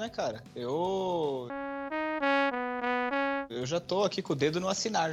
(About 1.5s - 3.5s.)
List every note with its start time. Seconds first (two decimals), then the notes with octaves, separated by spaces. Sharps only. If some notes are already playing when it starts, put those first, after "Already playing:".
Already playing: C#4
1.91 D#4
2.21 C#4
2.51 B3
2.81 B3
3.11 C#4